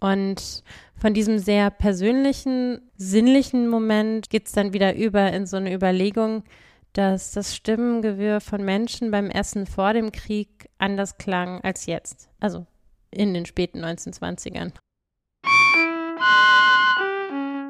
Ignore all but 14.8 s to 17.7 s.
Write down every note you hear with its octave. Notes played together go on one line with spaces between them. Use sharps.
C#6 D7
E4
C6 F#6
G4
C#4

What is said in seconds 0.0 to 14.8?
Und von diesem sehr persönlichen, sinnlichen Moment geht's dann wieder über in so eine Überlegung, dass das Stimmengewirr von Menschen beim Essen vor dem Krieg anders klang als jetzt. Also in den späten 1920ern.